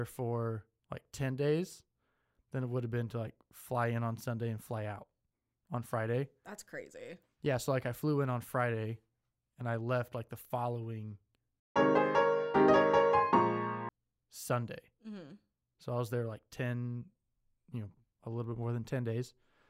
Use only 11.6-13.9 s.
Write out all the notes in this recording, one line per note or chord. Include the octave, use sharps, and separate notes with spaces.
C3 D#3 G#3 A#4 C#5
G#4 C5
A#4 C#5
C3 D#3 G#3 G4 A#4
D#5
A#4 C#5
A#4 C#5
G#5 C6
A#2 F3 G#3 A#5 C#6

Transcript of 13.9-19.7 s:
Sunday. hmm So I was there like 10, you know, a little bit more than 10 days,